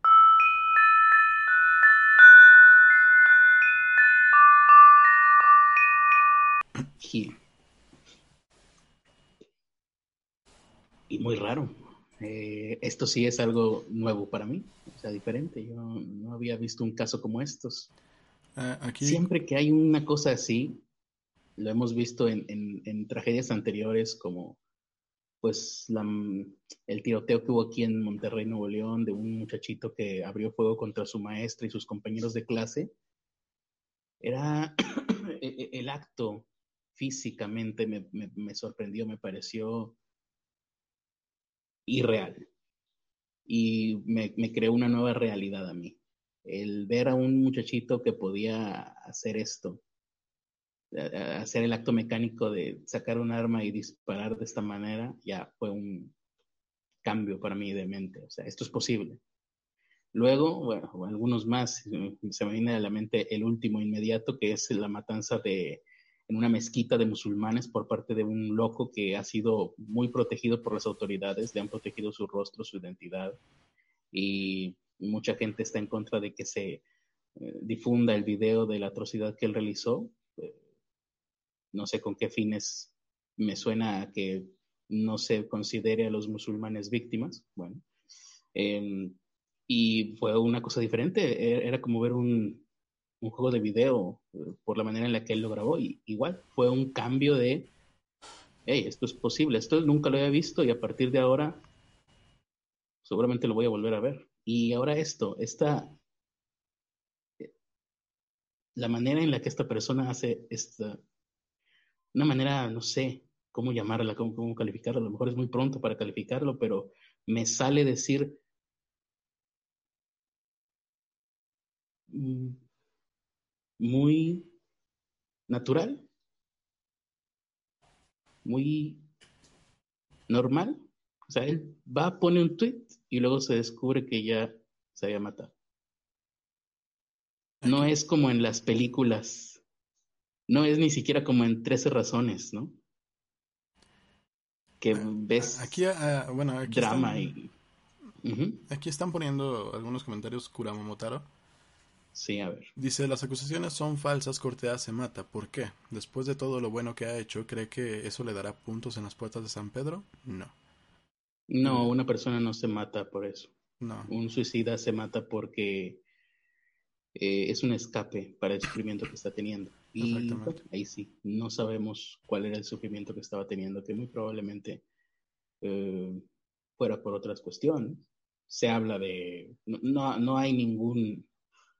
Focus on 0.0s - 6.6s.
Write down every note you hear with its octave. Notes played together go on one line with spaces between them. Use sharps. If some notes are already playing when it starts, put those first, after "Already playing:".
E6
D#7
A6
A6
F#6
A6
F#6
F#6
C7
F#6
D#7
A6
D6
D6
A#6
D6
D#7
D#7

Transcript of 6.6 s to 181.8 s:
Gil. y muy raro. Eh, esto sí es algo nuevo para mí, o sea, diferente. Yo no había visto un caso como estos. Ah, Siempre que hay una cosa así, lo hemos visto en, en, tragedias anteriores como pues la, el tiroteo que hubo aquí en Monterrey, Nuevo León, de un muchachito que abrió fuego contra su maestra y sus compañeros de clase. Era e, e, el acto físicamente me, me sorprendió, me pareció irreal. Y me, creó una nueva realidad a mí. El ver a un muchachito que podía hacer esto, hacer el acto mecánico de sacar un arma y disparar de esta manera, ya fue un cambio para mí de mente. O sea, esto es posible. Luego, bueno, algunos más, se me viene a la mente el último inmediato, que es la matanza de en una mezquita de musulmanes por parte de un loco que ha sido muy protegido por las autoridades, le han protegido su rostro, su identidad y mucha gente está en contra de que se eh, difunda el video de la atrocidad que él realizó. Eh, no sé con qué fines me suena que no se considere a los musulmanes víctimas. Bueno, em, y fue una cosa diferente, e-, era como ver un, un juego de video eh, por la manera en la que él lo grabó. Y igual fue un cambio de, hey, esto es posible, esto nunca lo había visto y a partir de ahora seguramente lo voy a volver a ver. Y ahora esto, esta, la manera en la que esta persona hace esta, una manera, no sé cómo llamarla, cómo, cómo calificarla, a lo mejor es muy pronto para calificarlo, pero me sale decir mm, muy natural, muy normal. O sea, él va, pone un tweet y luego se descubre que ya se había matado. No es como en las películas. No es ni siquiera como en 13 razones, ¿no? Que Ah, ves Aquí, ah, bueno, aquí drama están, y... Aquí están poniendo algunos comentarios Kuramomotaro. Sí, a ver. Dice, las acusaciones son falsas, Cortea se mata. ¿Por qué? Después de todo lo bueno que ha hecho, ¿cree que eso le dará puntos en las puertas de San Pedro? No, No, una persona no se mata por eso. no. Un suicida se mata porque eh, es un escape para el sufrimiento que está teniendo. Y bueno, ahí sí, no sabemos cuál era el sufrimiento que estaba teniendo, que muy probablemente eh, fuera por otras cuestiones. Se habla de, no, no, no hay ningún